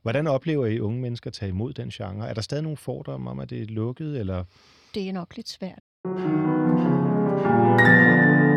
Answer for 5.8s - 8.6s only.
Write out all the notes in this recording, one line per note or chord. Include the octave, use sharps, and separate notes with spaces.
F#3
D#3
B3
F3
C#3
G#3
G3
A#2
B3
A#6
F3 A6
D3
A3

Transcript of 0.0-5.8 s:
Hvordan oplever I unge mennesker tage imod den genre? Er der stadig nogle fordomme om, at det er lukket? Eller? Det er nok lidt svært.